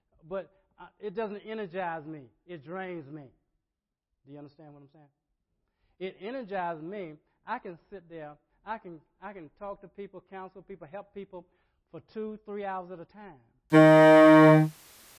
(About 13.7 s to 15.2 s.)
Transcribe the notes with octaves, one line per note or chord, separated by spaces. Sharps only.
D#3